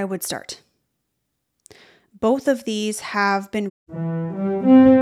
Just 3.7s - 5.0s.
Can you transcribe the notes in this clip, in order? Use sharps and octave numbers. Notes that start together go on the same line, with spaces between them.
E3
G3
C4